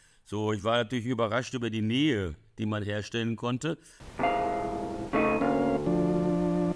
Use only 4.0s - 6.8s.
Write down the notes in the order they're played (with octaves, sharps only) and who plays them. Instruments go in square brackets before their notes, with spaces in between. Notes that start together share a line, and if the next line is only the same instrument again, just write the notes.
[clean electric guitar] C2 G#2 F5
C#3 A3 D#4
[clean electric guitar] D2 [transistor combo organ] A#3 C#4 F5
[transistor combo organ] F3 D4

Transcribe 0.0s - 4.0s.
So, ich war natürlich überrascht über die Nähe, die man herstellen konnte.